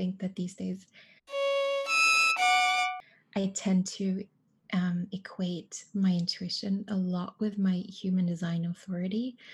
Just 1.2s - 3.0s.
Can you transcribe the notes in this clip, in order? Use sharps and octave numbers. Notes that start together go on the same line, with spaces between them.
C#5
E6 D#7
F#5 D6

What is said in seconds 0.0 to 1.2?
think that these days